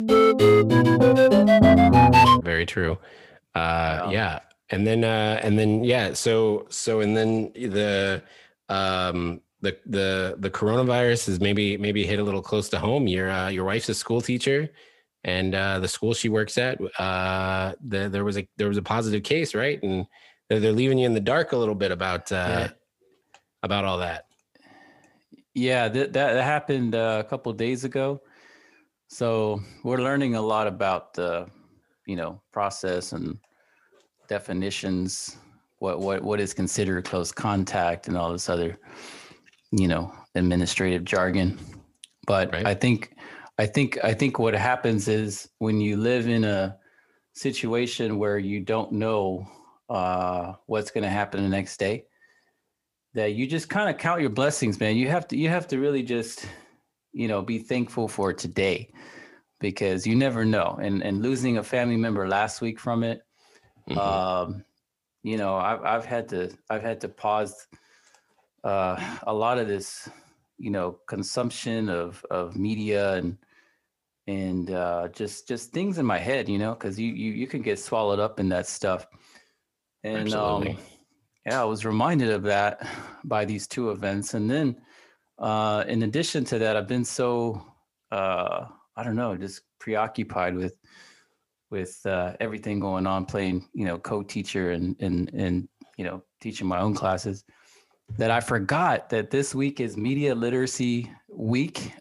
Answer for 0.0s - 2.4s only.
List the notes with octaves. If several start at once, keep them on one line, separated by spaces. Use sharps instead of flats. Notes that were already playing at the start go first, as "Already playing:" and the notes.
Already playing: A3
C4 A4
A2 G#4
B2 E4
E4
C4 B4
C5
G#3 D5
E5
F2 E5
F5
B2 G#5
A5
B2 C6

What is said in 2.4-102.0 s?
Very true. Uh, yeah. And then, uh, and then, yeah. So, so, and then the, um, the, the, the coronavirus is maybe, maybe hit a little close to home. Your, uh, your wife's a school teacher and, uh, the school she works at, uh, the, there was a, there was a positive case, right? And they're, they're leaving you in the dark a little bit about, uh, Yeah. about all that. Yeah, that that, that happened uh, a couple days ago. So we're learning a lot about the, you know, process and definitions. What what what is considered close contact and all this other, you know, administrative jargon. But Right. I think, I think, I think what happens is when you live in a situation where you don't know uh, what's going to happen the next day that you just kind of count your blessings man you have to you have to really just you know be thankful for today because you never know and and losing a family member last week from it Mhm. um you know i've i've had to i've had to pause uh a lot of this you know consumption of of media and and uh just just things in my head you know because you, you you can get swallowed up in that stuff and um yeah, I was reminded of that by these two events. And then, uh, in addition to that, I've been so, uh, I don't know, just preoccupied with, with uh, everything going on, playing, you know, co-teacher and, and, and, you know, teaching my own classes that I forgot that this week is Media Literacy Week.